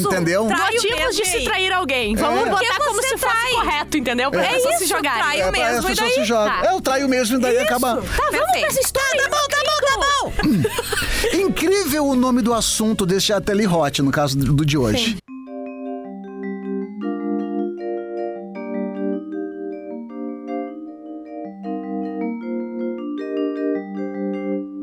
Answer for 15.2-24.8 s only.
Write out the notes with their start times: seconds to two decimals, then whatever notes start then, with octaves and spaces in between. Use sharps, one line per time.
15.28 C4
15.47 G4 D5 F5
15.66 C4
15.85 G4 D5 F5
16.05 G3
16.24 C4 G4
16.43 G3
16.63 C4 G4
16.82 G#3
17.01 D4 F4 A#4 F5
17.20 G#3
17.39 D4 F4 A#4 F5
17.59 F4
17.78 A#4 D5 F5
17.97 F4
18.17 A#4 D5 F5
18.36 G3
18.55 A#3 D4 G4 D5
18.74 G3
18.93 A#3 D4 G4 D5
19.13 D#4
19.32 G4 D5 F5
19.52 D#4
19.71 G4 D5 F5
19.91 A#3
20.09 D4 G4 C5 F5
20.29 A#3
20.48 D4 G4 C5 F5
20.67 D#4
20.86 A#4 D5 F5
21.06 D#4
21.25 A#4 D5 F5
21.45 G3
21.63 C4 D#4 A#4 F5
21.83 G3
22.02 C4 D#4 A#4 F5
22.21 A#3
22.41 F4 C5
22.60 A#3
22.79 F4 C5
22.98 D4
23.18 G4 A#4 D#5
23.37 D4
23.56 G4 A#4 D#5
23.75 G3
23.95 D4 G4 C5
24.14 G3
24.34 D4 G4 C5
24.52 D4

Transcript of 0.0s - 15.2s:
Entendeu? Trai- Motivos mesmo, de se trair alguém. Vamos É. botar como você se fosse trai. correto, entendeu? Pra É pessoas se isso, jogarem. trai. É, pra mesmo, as e pessoas daí? se jogam. Tá. É, eu traio mesmo e daí Isso. acaba. Tá, vamos Perfeito. pra essa história. Tá bom, tá bom, tá bom. Incrível o nome do assunto deste Ateli Hot, no caso do de hoje.